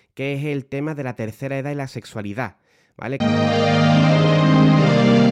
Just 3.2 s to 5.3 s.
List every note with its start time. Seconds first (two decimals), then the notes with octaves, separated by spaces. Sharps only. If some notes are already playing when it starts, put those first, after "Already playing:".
Already playing: G#2 D#3 A#3 D#5 G5
3.44 D5 F5
3.88 G2 D#3 G#3 C4 C5 D#5
4.74 C3 D#3 G3 A#3 D5 F5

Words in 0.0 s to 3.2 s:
que es el tema de la tercera edad y la sexualidad. ¿Vale?